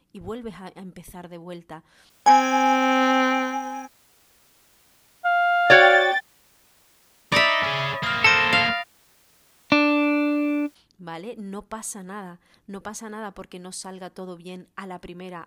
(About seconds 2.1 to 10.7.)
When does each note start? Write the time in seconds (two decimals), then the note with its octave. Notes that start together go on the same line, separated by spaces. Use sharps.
2.26 C4 G#5
5.25 F5
5.70 F#4 C#5 D5 G5 A6
7.32 D#4 D5 E5 B5 D#6 A6
7.63 C#4 G#4
8.03 A#3 C4 D#6 F6
8.24 A4 C5 A6 A#6 D7
8.53 F5
9.72 D4